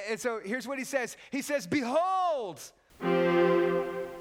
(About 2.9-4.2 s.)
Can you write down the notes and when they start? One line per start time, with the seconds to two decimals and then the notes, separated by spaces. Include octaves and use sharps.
3.02 F3 C4 G4 C5